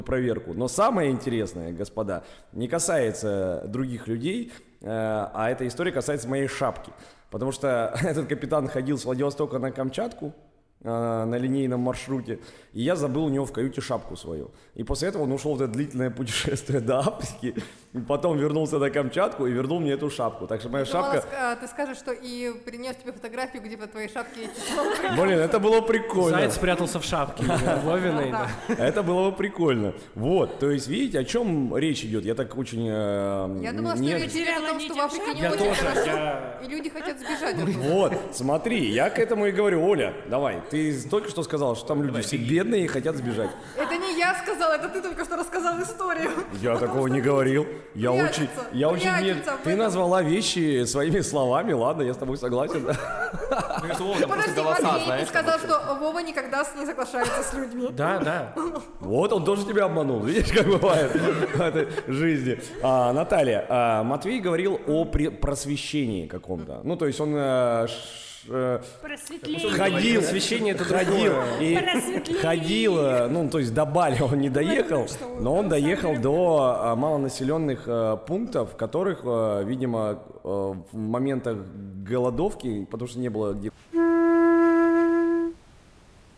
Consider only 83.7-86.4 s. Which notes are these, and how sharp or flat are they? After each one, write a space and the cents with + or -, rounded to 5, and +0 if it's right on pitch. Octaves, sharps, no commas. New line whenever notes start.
E4 +30